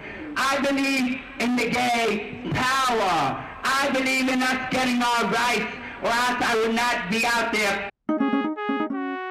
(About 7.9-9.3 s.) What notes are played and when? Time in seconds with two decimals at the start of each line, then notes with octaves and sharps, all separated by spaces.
8.09 D#4
8.19 C#4 G#4
8.33 C#4
8.44 D#4
8.57 G#4
8.69 C#4
8.80 D#4
8.90 C#4 F#4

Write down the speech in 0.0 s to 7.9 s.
I believe in the gay power. I believe in us getting our rights, or else I would not be out there